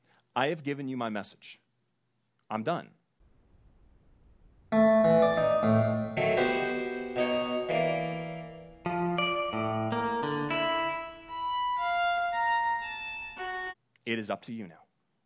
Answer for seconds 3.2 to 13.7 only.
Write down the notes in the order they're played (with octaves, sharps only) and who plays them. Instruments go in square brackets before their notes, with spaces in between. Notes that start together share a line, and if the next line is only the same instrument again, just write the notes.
[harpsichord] A3
E3
D5
D#4
A2
D3 D#3 F#3 A3
B3 F#4 G4 C5
B2 D#4 C#5
E3 A#3 D5
[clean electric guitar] F3
D5
A2
A#3
D3
E4
[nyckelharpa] B5
F5
A#5
A5
F#4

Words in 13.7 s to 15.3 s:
It is up to you now.